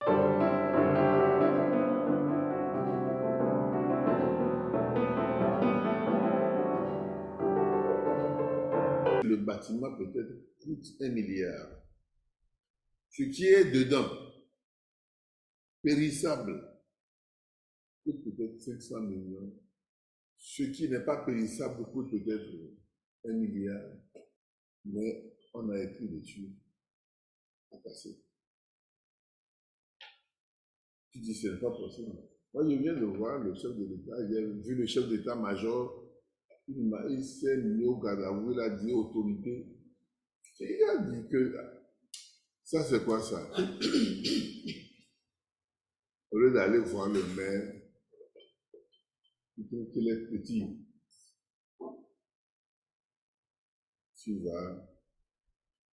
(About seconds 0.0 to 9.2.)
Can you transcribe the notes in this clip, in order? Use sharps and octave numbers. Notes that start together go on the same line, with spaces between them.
D5
F#1 F#2 D3 G3 A4 C5
C4 E4
F#1 F#2 D3 G3 C4 E4
E4 G4
G4
D4 F#4
G1 G2 D3 C4 E4
C4 E4
B3
B3
G1 G2 D3 B3 D4
C4 E4
D4 F#4
D2 C3 G3 E4 G4
F#4
C4 E4
C4 E4
A3 C4
D2 C3 G3 B3 D4
D4 F#4
C4 E4
E1 E2 B2 F#3 A3 C4
B3
E1 E2 B2 F#3 A3
B3
A3 C4
A1 A2 G3 A3
B3
A3
A1 A2 G3 B3
C4 E4
A3
D4 F#4
E2 D3 G3
E2 D3 G3 E4 G4
F#4 A4
A4 C5
B4 D5
F#1 E2 D3 A4 C5
A4 C5
F#1 E2 D3 A4 C5
G4 B4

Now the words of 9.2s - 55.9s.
le bâtiment peut-être coûte un milliard. Ce qui est dedans, périssable coûte peut-être 500 millions. Ce qui n'est pas périssable coûte peut-être un milliard. Mais on a écrit dessus à passer. Tu dis, ce n'est pas possible. Moi, je viens de voir le chef de l'État, j'ai vu le chef d'état-major, il, s'est mis au il a dit autorité. il a dit que ça, c'est quoi ça? Au lieu d'aller voir le maire, il trouve qu'il est petit. tu vas